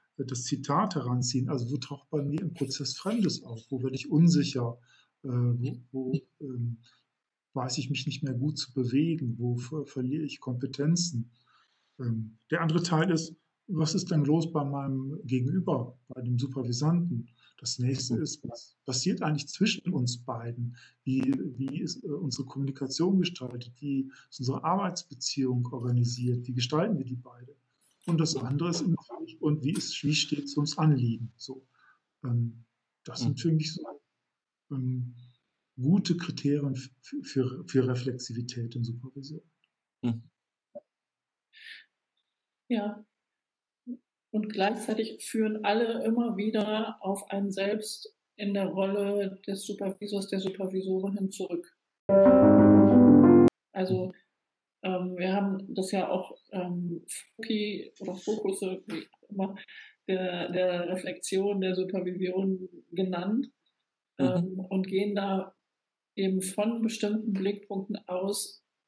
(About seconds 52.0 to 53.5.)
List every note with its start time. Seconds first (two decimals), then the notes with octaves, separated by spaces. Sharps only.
52.09 G3
52.25 C4
52.42 G#2
52.58 G#2
52.74 G3
52.91 B3
53.07 D3
53.23 F4